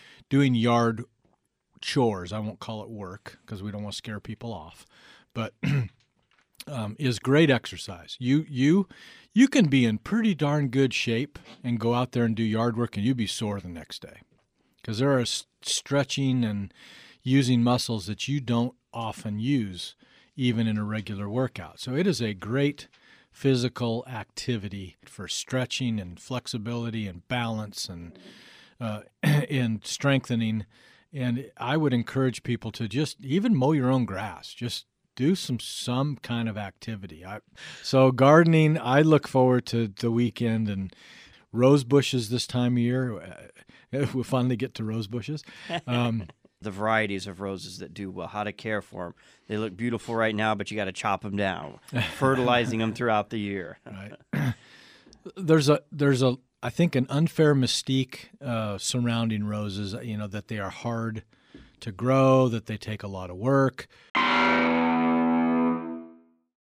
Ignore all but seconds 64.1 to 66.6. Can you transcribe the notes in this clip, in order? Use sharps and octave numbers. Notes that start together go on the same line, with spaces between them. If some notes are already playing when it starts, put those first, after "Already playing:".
E2 C6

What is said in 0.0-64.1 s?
doing yard chores. I won't call it work because we don't want to scare people off, but um, is great exercise. You you you can be in pretty darn good shape and go out there and do yard work, and you be sore the next day because there are stretching and using muscles that you don't often use even in a regular workout. So it is a great physical activity for stretching and flexibility and balance and uh, and strengthening. And I would encourage people to just even mow your own grass. Just do some some kind of activity. I, so gardening, I look forward to the weekend and rose bushes this time of year. Uh, we'll finally get to rose bushes. Um, the varieties of roses that do well, how to care for them. They look beautiful right now, but you got to chop them down, fertilizing them throughout the year. Right. there's a there's a I think an unfair mystique uh, surrounding roses. You know that they are hard to grow, that they take a lot of work.